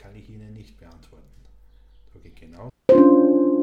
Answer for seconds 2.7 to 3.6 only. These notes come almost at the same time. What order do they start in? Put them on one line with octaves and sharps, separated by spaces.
C5 F4 D4 C#4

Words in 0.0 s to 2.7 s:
kann ich Ihnen nicht beantworten. Sage ich, genau